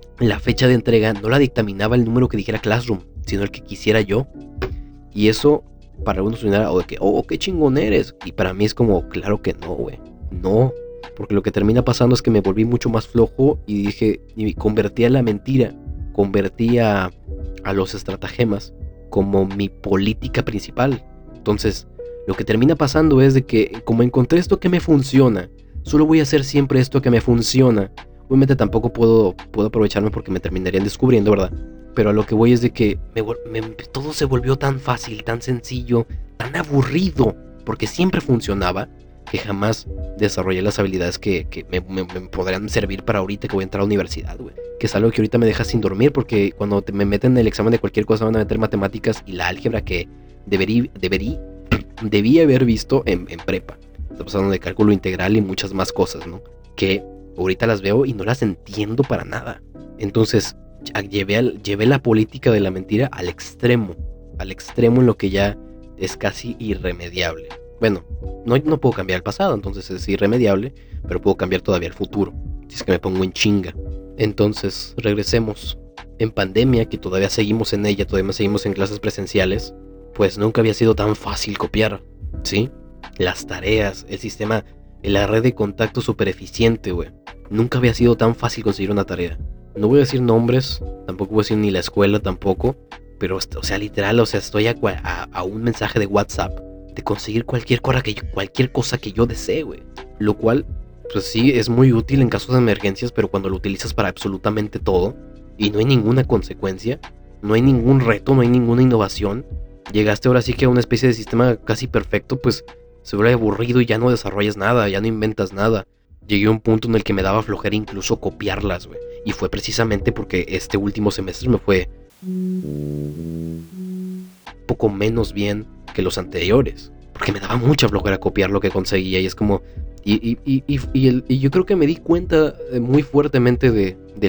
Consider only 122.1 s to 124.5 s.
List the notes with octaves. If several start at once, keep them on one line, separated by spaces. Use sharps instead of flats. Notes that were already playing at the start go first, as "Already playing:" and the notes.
F#3
D2
E2
F#3